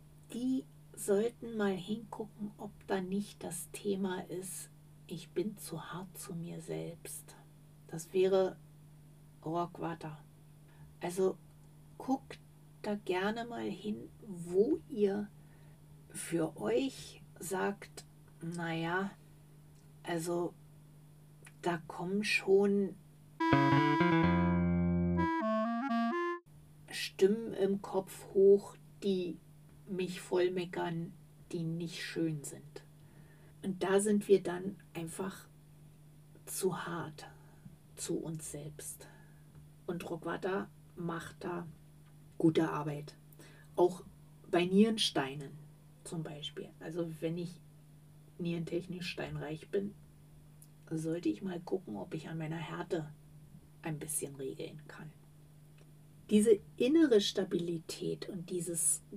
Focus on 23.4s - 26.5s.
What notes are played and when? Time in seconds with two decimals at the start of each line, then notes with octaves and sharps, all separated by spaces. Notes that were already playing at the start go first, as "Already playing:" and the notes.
Already playing: E4
23.53 C#3
23.72 C#3
23.77 D3
24.00 F3
24.12 E3
24.23 F2 F3
25.18 E4
25.41 A3
25.65 A#3
25.82 C#4
25.89 A#3
26.12 F4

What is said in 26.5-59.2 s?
Stimmen im Kopf hoch, die mich vollmeckern, die nicht schön sind. Und da sind wir dann einfach zu hart zu uns selbst. Und Rockwater macht da gute Arbeit. Auch bei Nierensteinen zum Beispiel. Also wenn ich nierentechnisch steinreich bin, sollte ich mal gucken, ob ich an meiner Härte ein bisschen regeln kann. Diese innere Stabilität und dieses